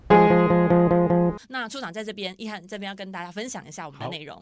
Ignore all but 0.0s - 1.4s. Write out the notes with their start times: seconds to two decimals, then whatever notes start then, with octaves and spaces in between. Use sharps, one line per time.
0.10 F3 G#3 G#4
0.30 F3
0.50 F3
0.70 F3
0.91 F3
1.10 F3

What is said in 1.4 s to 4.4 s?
那处长在这边，一涵这边要跟大家分享一下我们的内容。